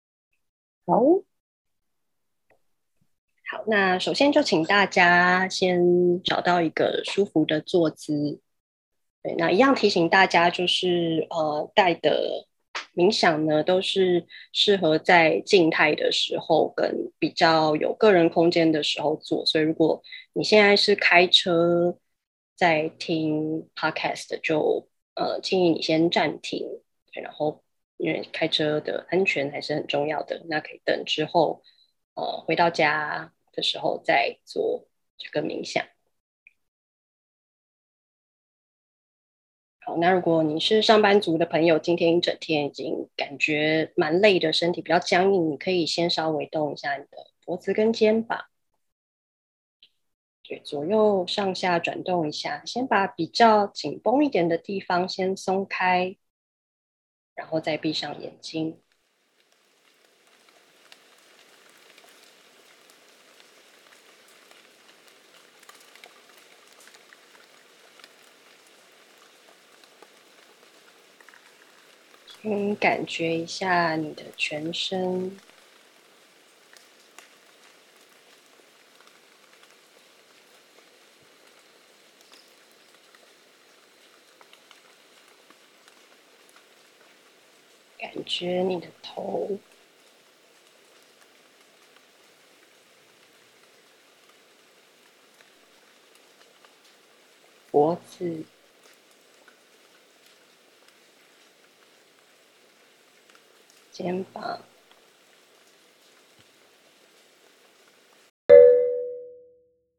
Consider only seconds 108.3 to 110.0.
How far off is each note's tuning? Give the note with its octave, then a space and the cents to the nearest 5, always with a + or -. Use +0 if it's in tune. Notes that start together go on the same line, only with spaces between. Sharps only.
B4 -10 D5 -45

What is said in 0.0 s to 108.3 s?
好，好，那首先就请大家先找到一个舒服的坐姿。对，那一样提醒大家，就是呃，带的冥想呢，都是适合在静态的时候跟比较有个人空间的时候做。所以，如果你现在是开车 在听 podcast，就呃建议你先暂停，然后因为开车的安全还是很重要的，那可以等之后呃回到家的时候再做这个冥想。好，那如果你是上班族的朋友，今天一整天已经感觉蛮累的，身体比较僵硬，你可以先稍微动一下你的脖子跟肩膀，对，左右上下转动一下，先把比较紧绷一点的地方先松开，然后再闭上眼睛。嗯，感觉一下你的全身，感觉你的头、脖子。肩膀、